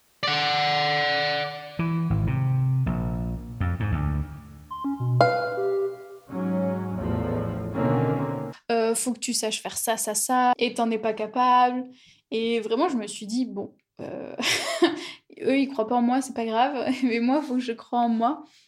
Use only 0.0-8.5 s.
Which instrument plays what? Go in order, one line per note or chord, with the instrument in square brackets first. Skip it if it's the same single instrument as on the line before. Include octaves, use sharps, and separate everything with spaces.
[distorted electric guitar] D5 F#5
[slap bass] E3
G#1
C3
A#1
F2
G#2
D2
[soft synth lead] C6
C#4
B2
[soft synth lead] B4 [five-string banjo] F5
[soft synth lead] G4
[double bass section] G#2 F#3 C#4
A1 E2 A2 F3
B2 D3 D#3 A#3 C4 C#4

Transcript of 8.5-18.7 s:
euh, faut que tu saches faire ça, ça, ça, et t'en es pas capable. Et vraiment, je me suis dit Bon, euh, eux, ils croient pas en moi, c'est pas grave, mais moi, il faut que je croie en moi.